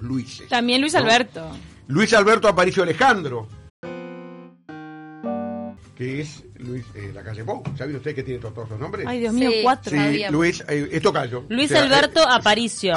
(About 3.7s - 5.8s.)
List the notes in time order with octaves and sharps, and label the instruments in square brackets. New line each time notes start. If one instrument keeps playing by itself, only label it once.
[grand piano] F3 B3 C4
D#3
[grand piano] G2 [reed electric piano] A#3 D5 F#5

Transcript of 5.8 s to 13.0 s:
que es Luis eh, la calle Pou. ¿Saben ustedes que tiene todos, todos esos nombres? Ay, Dios mío, Sí. cuatro. Sí. Luis, eh, es tocayo. Luis O sea, Alberto eh, Aparicio.